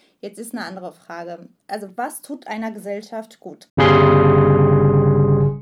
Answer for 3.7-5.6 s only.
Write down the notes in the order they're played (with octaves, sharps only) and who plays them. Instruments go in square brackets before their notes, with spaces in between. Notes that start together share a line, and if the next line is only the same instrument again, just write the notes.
[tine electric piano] G1 C#3 G3 G#4 C6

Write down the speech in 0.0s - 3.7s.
Jetzt ist eine andere Frage. Also was tut einer Gesellschaft gut?